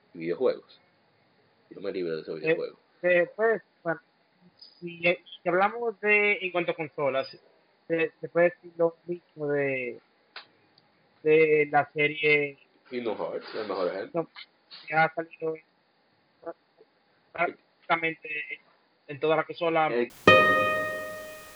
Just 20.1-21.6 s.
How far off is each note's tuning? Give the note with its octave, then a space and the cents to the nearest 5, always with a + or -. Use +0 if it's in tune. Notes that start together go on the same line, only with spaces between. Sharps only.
D#5 -5